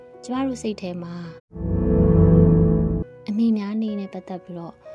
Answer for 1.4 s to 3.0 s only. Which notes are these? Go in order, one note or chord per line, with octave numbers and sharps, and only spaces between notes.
F1 B1 F#2 E3 F3 A3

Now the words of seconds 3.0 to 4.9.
အမိများနေနဲ့ပတ်သက်ပြီးတော့